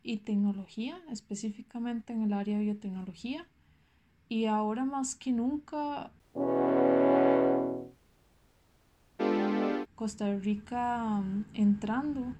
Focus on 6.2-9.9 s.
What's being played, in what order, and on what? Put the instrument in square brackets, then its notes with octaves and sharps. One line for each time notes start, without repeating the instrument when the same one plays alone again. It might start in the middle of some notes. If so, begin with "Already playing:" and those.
[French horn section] E2 B2 C#4
[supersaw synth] G#3 B3 D4 F4 G4 A4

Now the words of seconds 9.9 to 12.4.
Costa Rica mm, entrando